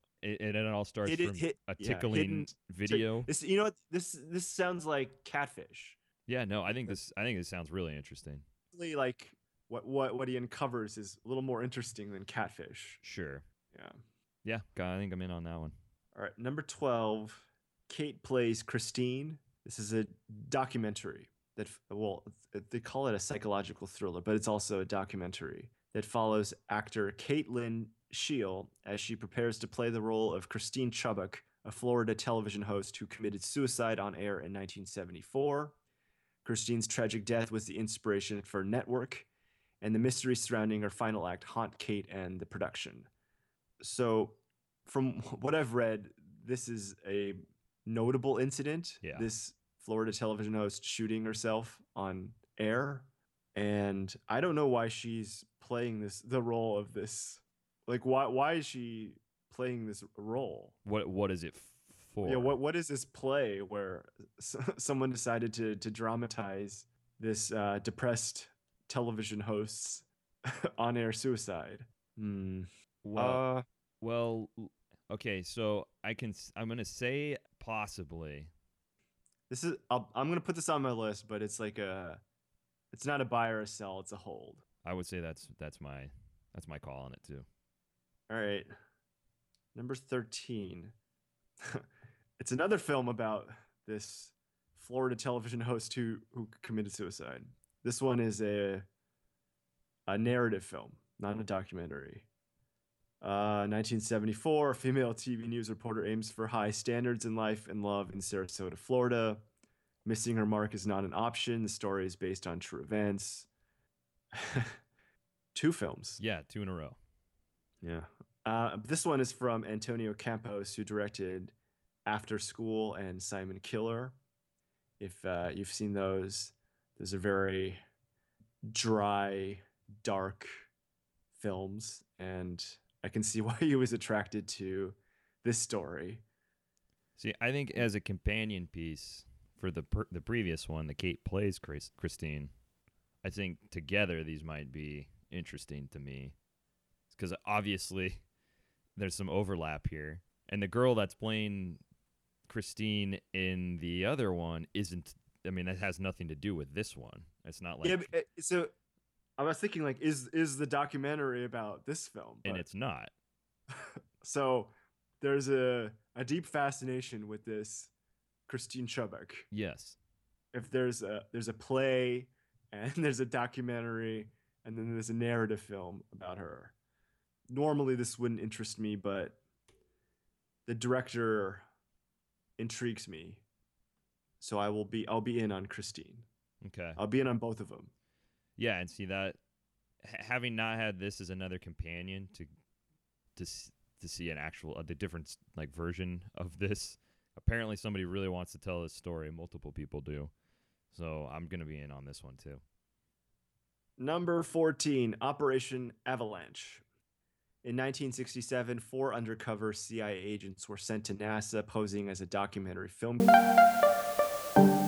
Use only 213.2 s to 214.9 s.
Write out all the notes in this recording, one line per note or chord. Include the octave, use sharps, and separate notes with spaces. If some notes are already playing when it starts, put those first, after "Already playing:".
Already playing: G3 A#3
F5
G5
F5
D5
D5
D3 G3 D4 G5